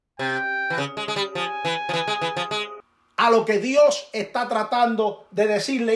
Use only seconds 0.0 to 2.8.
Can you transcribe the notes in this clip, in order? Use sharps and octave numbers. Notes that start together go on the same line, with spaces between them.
C3 G5
E3
C#3
G#3
G#3
G3
F3 G#5
E3
F3
E3
G#3
E3
F3
G#3